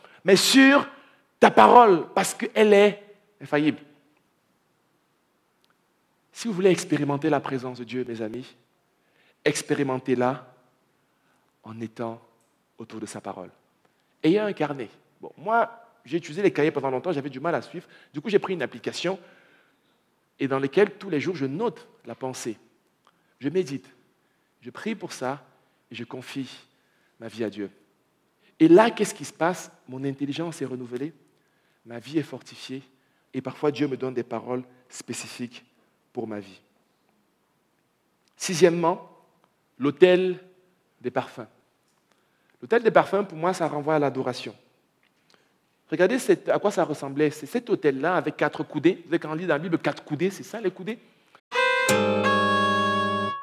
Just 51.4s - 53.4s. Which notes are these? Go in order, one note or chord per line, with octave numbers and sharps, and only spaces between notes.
B4 C5
G#2 G3 A4
C#5